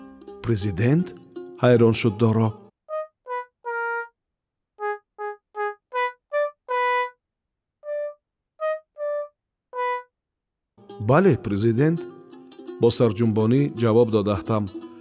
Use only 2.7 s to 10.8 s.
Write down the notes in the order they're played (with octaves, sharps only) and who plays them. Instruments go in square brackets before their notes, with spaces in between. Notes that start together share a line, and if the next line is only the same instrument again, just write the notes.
[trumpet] D#5
B4
A#4
G#4
G#4
G#4
B4
D5
B4
D5
D#5
D5
B4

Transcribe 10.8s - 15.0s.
Бале президент? Бо сарҷунбонӣ ҷавоб дод аҳтам